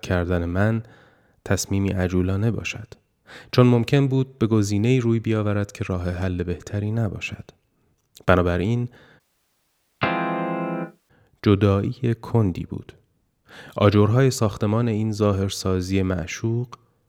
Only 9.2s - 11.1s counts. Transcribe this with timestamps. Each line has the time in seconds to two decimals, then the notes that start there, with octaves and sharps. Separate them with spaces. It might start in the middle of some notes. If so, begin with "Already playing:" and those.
10.03 E3 F3 G#3 C4